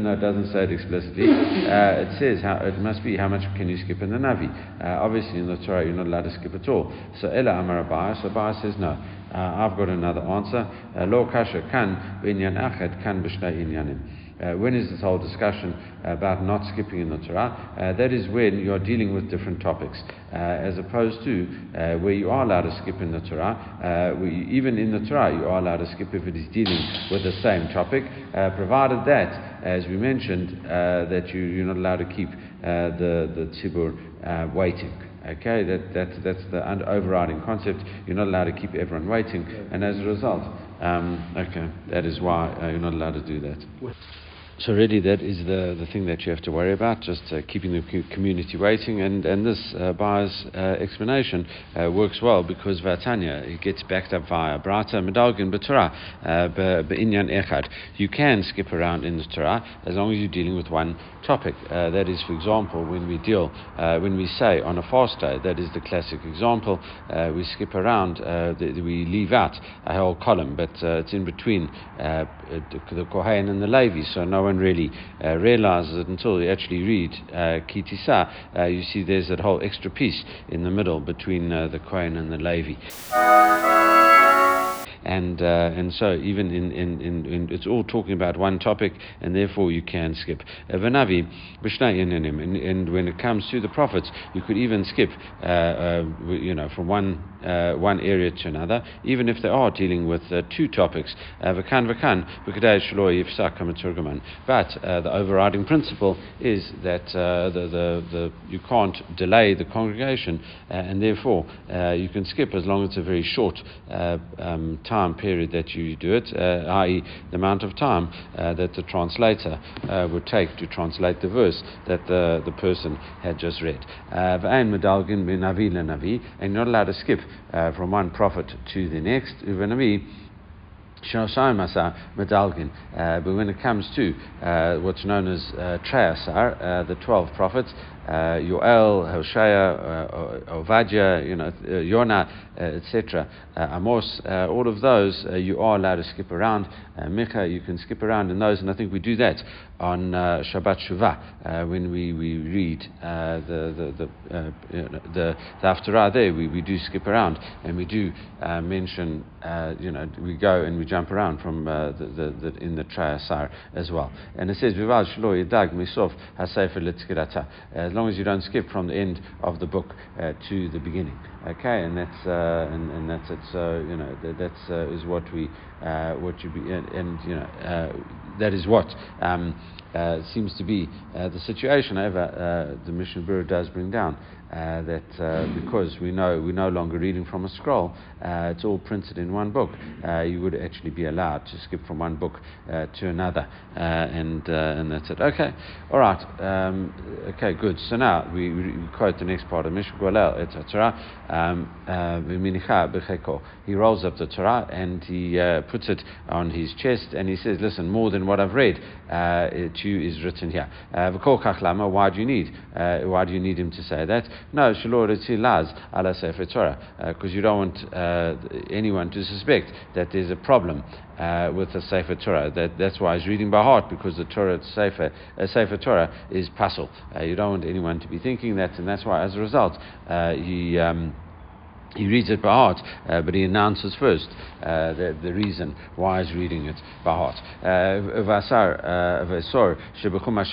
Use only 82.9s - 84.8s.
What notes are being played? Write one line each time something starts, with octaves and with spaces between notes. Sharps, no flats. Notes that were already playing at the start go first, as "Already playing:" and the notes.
G#3 B3 E4 D#5 F#5
G#3 B3 E4 C#5 E5
A3 C#4 F#4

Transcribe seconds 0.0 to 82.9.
though it doesn't say it explicitly. Uh, it says how it must be how much can you skip in the Navi. Uh, obviously in the Torah you're not allowed to skip at all. So Ella Amar Abaya, so says no. Uh, I've got another answer. Uh, Lo kasha kan b'inyan achet kan b'shnei inyanim. Uh, when is this whole discussion about not skipping in the Torah? Uh, that is when you are dealing with different topics, uh, as opposed to uh, where you are allowed to skip in the Torah. Uh, you, even in the Torah, you are allowed to skip if it is dealing with the same topic, provided that, as we mentioned, that you, you're not allowed to keep the, the tzibur waiting. Okay, that, that, that's the overriding concept. You're not allowed to keep everyone waiting, and as a result, um, okay, that is why uh, you're not allowed to do that. So really, that is the, the thing that you have to worry about, just uh, keeping the community waiting. And, and this uh, buyer's uh, explanation uh, works well because Vatanya it gets backed up via Brata, Medalgin, B'Torah, uh, B'Inyan Echad. You can skip around in the Torah as long as you're dealing with one topic. Uh, that is, for example, when we deal, when we say on a fast day, that is the classic example, we skip around, the, we leave out a whole column, but it's in between the Kohen and the Levi, so no one really uh, realizes it until you actually read uh, Ki Tisa. Uh, you see there's that whole extra piece in the middle between uh, the Kohen and the Levi.